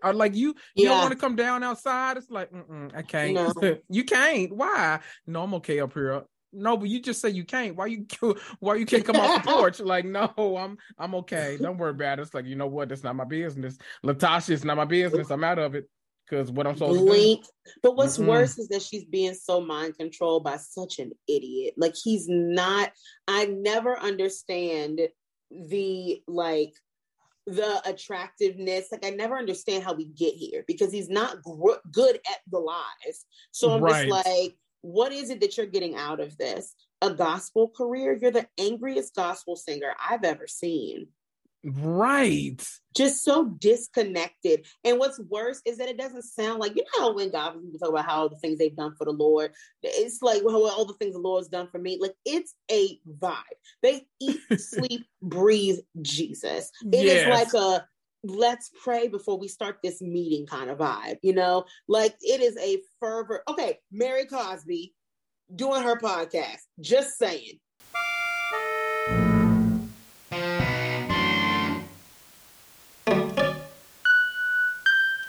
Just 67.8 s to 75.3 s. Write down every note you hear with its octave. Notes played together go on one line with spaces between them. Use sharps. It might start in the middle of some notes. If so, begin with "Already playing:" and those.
F5 D6
A4 D#5
A#1 A2
F3
B2 B3 D#4
F#2 E3 F#3 A3 D4 C6
G3 A3
C#4 D5
F#6
G6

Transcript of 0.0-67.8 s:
Or like you you yeah. don't want to come down outside? It's like i can't. No. you can't? Why? No i'm okay up here. No but you just say you can't. Why you why you can't come off the porch? Like no i'm i'm okay. Don't worry about it. It's like you know what? That's not my business. LaTocha it's not my business. I'm out of it because what i'm supposed Blink. but what's mm worse is that she's being so mind controlled by such an idiot like he's not i never understand the like the attractiveness. Like I never understand how we get here because he's not gr- good at the lies. So I'm right. just like, what is it that you're getting out of this? A gospel career? You're the angriest gospel singer I've ever seen. Right. Just so disconnected. And what's worse is that it doesn't sound like, you know, how when God people talk about how the things they've done for the Lord, it's like, well, all the things the Lord's done for me. Like, it's a vibe. They eat, sleep, breathe Jesus. It yes. is like a let's pray before we start this meeting kind of vibe, you know? Like, it is a fervor. Okay, Mary Cosby doing her podcast, just saying